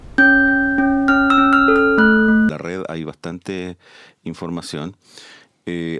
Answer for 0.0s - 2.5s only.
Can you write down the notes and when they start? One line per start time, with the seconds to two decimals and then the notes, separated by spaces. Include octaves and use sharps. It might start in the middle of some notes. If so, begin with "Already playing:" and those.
0.18 C#4 G6
0.48 C#4
0.78 C#4
1.08 C#4 F6
1.30 E6
1.38 C#4
1.53 F6
1.68 A4
1.76 F6
1.98 A3 F#6
2.28 A3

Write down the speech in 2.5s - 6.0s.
la red hay bastante información, eh,